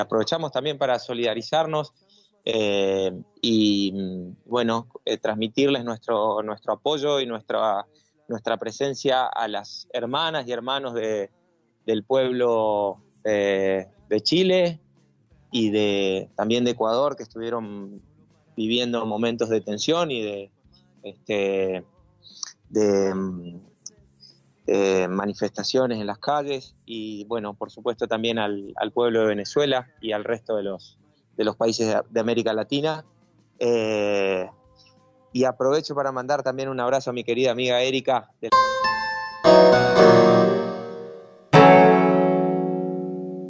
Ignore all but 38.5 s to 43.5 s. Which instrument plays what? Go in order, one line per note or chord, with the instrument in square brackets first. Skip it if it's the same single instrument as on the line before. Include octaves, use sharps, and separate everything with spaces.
[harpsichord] C5
A5
E3 F#3 D#4
B2 F#5
A#2 D#3 F#3 G3
[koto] E3 F#3 A3 C#4 E4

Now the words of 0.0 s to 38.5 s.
aprovechamos también para solidarizarnos y, bueno, transmitirles nuestro, nuestro apoyo y nuestra, nuestra presencia a las hermanas y hermanos de, del pueblo eh, de Chile y de también de Ecuador que estuvieron viviendo momentos de tensión y de este de, manifestaciones en las calles. Y bueno por supuesto también al, pueblo de Venezuela y al resto de los de los países de, América Latina. Eh, y aprovecho para mandar también un abrazo a mi querida amiga Erika de